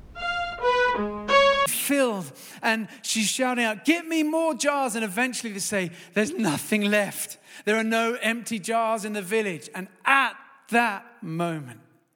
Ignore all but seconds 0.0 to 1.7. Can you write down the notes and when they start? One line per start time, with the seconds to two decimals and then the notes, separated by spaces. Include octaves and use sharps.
0.18 F5
0.62 B4
0.97 G#3
1.29 C#5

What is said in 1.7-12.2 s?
filled. And she's shouting out, Get me more jars. And eventually they say, There's nothing left. There are no empty jars in the village. And at that moment,